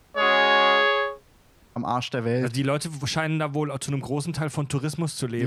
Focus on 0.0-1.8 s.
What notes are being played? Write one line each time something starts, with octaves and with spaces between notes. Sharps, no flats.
G#3 C#4 F#4 G#4 C#5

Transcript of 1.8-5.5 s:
am Arsch der Welt. Also die Leute scheinen da wohl zu einem großen Teil von Tourismus zu leben.